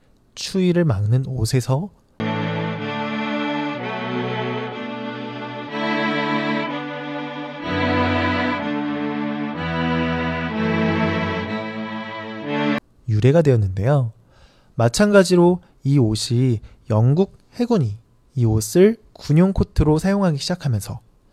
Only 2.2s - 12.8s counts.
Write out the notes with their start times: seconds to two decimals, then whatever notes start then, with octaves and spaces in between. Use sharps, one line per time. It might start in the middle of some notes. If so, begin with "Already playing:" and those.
Already playing: A2 E3 A3 D4
2.80 D3 A3 D4
3.77 B2 F#3 A3
4.74 B2 A3 D4
5.69 D3 A3 E4
6.66 D3 B3 D4
7.62 F#2 D3 B3 E4
8.58 D3 A3 D4
9.55 E2 E3 B3 E4
10.51 F#2 E3 A3 E4
11.48 A2 A3 E4
12.45 D3 A3 D4